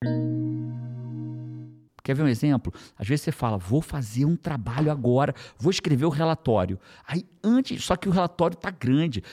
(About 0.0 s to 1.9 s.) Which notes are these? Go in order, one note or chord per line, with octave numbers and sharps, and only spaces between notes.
B2 A#3 D#4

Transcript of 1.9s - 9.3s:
Quer ver um exemplo? Às vezes você fala, vou fazer um trabalho agora, vou escrever o relatório. Aí antes, só que o relatório tá grande.